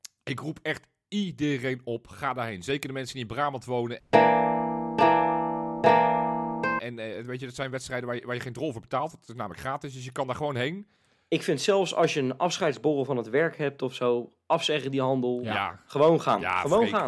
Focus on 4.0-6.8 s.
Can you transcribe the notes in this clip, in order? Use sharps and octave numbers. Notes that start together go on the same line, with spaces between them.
E3 A#3 D4
E3 A#3 D4
E3 A#3 D4
C5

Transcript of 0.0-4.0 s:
Ik roep echt iedereen op, ga daarheen. Zeker de mensen die in Brabant wonen.